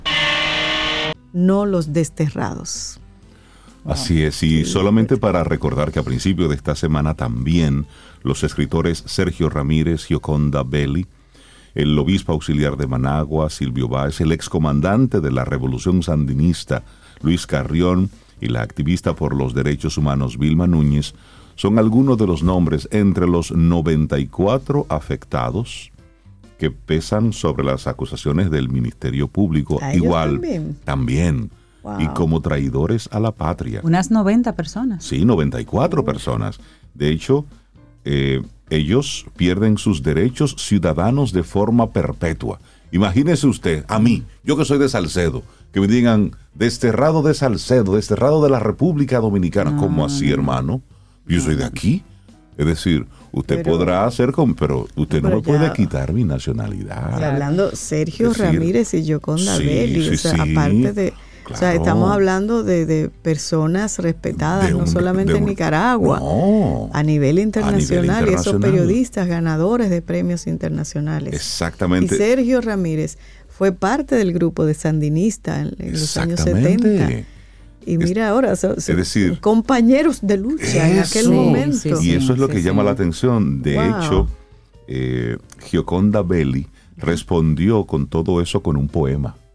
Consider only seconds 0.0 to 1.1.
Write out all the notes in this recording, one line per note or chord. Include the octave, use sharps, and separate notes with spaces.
D#3 D4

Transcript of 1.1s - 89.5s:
no los desterrados. Así es, y solamente para recordar que a principio de esta semana también los escritores Sergio Ramírez, Gioconda Belli, el obispo auxiliar de Managua, Silvio Báez, el excomandante de la Revolución Sandinista, Luis Carrión, y la activista por los derechos humanos Vilma Núñez, son algunos de los nombres entre los 94 afectados que pesan sobre las acusaciones del Ministerio Público. Igual, también. Y como traidores a la patria. Unas 90 personas. Sí, 94 personas. De hecho, eh, ellos pierden sus derechos ciudadanos de forma perpetua. Imagínese usted, a mí, yo que soy de Salcedo, que me digan, desterrado de Salcedo, desterrado de la República Dominicana. ¿Cómo así, hermano? Yo soy de aquí. Es decir, usted podrá hacer con, pero usted no me puede quitar mi nacionalidad. Hablando Sergio Ramírez y Yoconda Belli, o sea, aparte de o sea, estamos hablando de, personas respetadas, no solamente en Nicaragua, a, nivel internacional, y esos periodistas ganadores de premios internacionales. Exactamente. Y Sergio Ramírez fue parte del grupo de Sandinista en, los años 70. Y mira ahora, son, decir, compañeros de lucha en aquel momento. y eso es lo que llama la atención. De hecho, eh, Gioconda Belli respondió con todo eso con un poema.